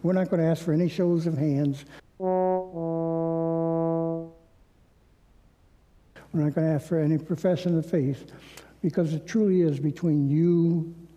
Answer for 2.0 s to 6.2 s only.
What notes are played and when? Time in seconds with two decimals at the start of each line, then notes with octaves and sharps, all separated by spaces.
2.21 F#3
2.75 E3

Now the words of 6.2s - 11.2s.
we're not going to ask for any profession of faith, because it truly is between you